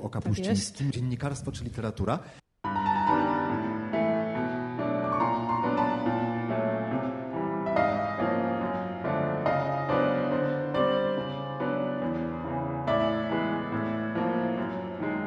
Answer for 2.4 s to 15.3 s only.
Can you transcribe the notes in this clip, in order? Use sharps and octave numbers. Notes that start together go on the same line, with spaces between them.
G2 B5
A#5
A5
G#5 A#5
D#3 G3 B3 D4 A5 B5
A2
E3 A3
B2
F#3 A3 D4
D6
C#6
A#2 A#5 C6
A#5 C6
F#3 B3 D4
A5 B5
A#2
F#3 A3 C#4
C3
E3 G3
E5
G#2 D#5 F5
F3 A#3 C#4
F#2
D3 F3 A3 D4
C#3 D#5 F5
F#3 B3 D4 C5 D5
D3 C5
G3 C4 C5 D5
C#3
F#3 B3 D4
E2
C#3 E3
A2 D5 E5
E3 G#3 B3
A2
F3 A#3
F#2
D#3 G#3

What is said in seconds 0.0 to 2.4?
o Kapuścińskim, tak dziennikarstwo czy literatura,